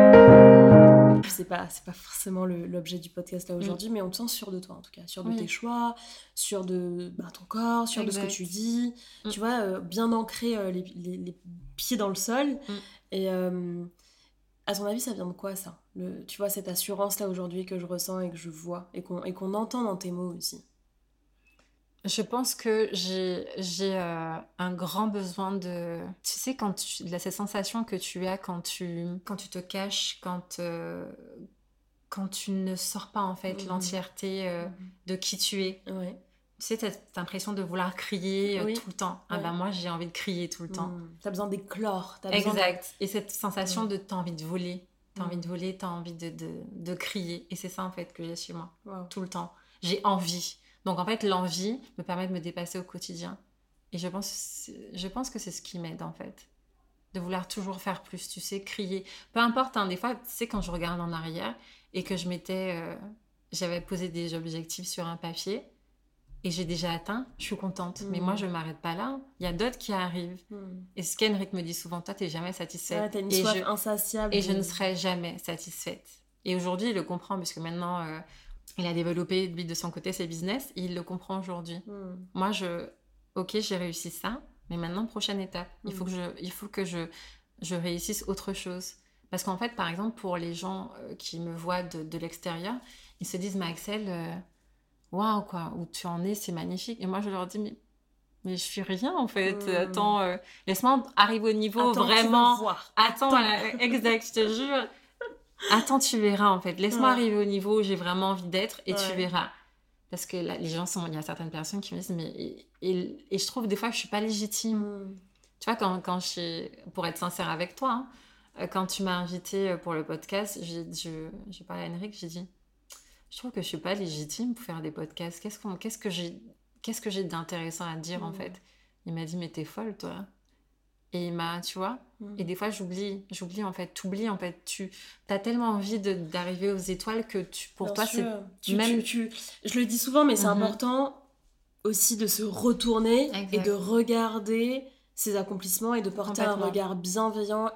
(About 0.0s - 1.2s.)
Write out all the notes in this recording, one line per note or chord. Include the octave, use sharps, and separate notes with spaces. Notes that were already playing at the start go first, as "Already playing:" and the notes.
Already playing: G#3 C4
A#4
C3 G#3 C4
C3 G#3 D#4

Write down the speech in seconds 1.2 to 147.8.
c'est pas, c'est pas forcément l'objet du podcast là aujourd'hui, mais on te sent sûr de toi, en tout cas, sûr de tes choix, sûr de bah, ton corps, sûr de ce que tu dis, mm. tu vois, euh, bien ancré euh, les, les, pieds dans le sol. Mm. Et euh, à ton avis, ça vient de quoi, ça? Le, Tu vois, cette assurance là aujourd'hui que je ressens et que je vois, et qu'on, et qu'on entend dans tes mots aussi? Je pense que j'ai euh, un grand besoin de... Tu sais, quand tu, cette sensation que tu as quand tu, quand tu te caches, quand, euh, quand tu ne sors pas en fait mmh. l'entièreté euh, mmh. de qui tu es. Ouais. Tu sais, tu as l'impression de vouloir crier tout le temps. Ah ben moi, j'ai envie de crier tout le temps. Mmh. Tu as besoin d'éclore. Exact. Et cette sensation de t'as envie de voler. T'as envie de voler, t'as envie de, de, de, crier. Et c'est ça en fait que j'ai chez moi. Tout le temps. J'ai envie. Donc en fait, l'envie me permet de me dépasser au quotidien. Et je pense, je pense que c'est ce qui m'aide en fait. De vouloir toujours faire plus, tu sais, crier. Peu importe, hein, des fois, tu sais, quand je regarde en arrière et que je m'étais. Euh, j'avais posé des objectifs sur un papier et j'ai déjà atteint, je suis contente. Mais moi, mm. je ne m'arrête pas là. Il y a d'autres qui arrivent. Mm. Et ce qu'Henrik me dit souvent, toi, tu n'es jamais satisfaite. Ouais, une soif insatiable. Et je ne serai jamais satisfaite. Et aujourd'hui, il le comprend, puisque maintenant, euh, il a développé, lui, de son côté, ses business. il le comprend aujourd'hui. Hmm. Moi, je... Ok, j'ai réussi ça, mais maintenant, prochaine étape. Il faut hmm. que je, il faut que je, je réussisse autre chose. Parce qu'en fait, par exemple, pour les gens euh, qui me voient de, de l'extérieur, ils se disent, mais Axel, euh, waouh, quoi, où tu en es, c'est magnifique. Et moi, je leur dis, mais, mais je suis rien, en fait. Hmm. Attends, euh, laisse-moi arriver au niveau vraiment. Attends, exact, je te jure. Attends, tu verras en fait. Laisse-moi arriver au niveau où j'ai vraiment envie d'être et tu verras. Parce que là, les gens sont. Il y a certaines personnes qui me disent, mais. Et, et, je trouve des fois que je suis pas légitime. Mm. Tu vois, quand, quand je. Pour être sincère avec toi, hein, euh, quand tu m'as invité euh, pour le podcast, j'ai je, parlé à Henrik, j'ai dit, je trouve que je suis pas légitime pour faire des podcasts. Qu'est-ce qu'on, qu'est-ce que j'ai, qu'est-ce que j'ai d'intéressant à dire en mm. fait? Il m'a dit, mais t'es folle toi. Et il m'a, tu vois, mm. et des fois j'oublie, j'oublie en fait, t'oublies en fait, tu as tellement envie d'arriver aux étoiles que tu, pour toi c'est même... Tu, je le dis souvent, mais c'est mhm. important aussi de se retourner et de regarder ses accomplissements et de porter un regard bienveillant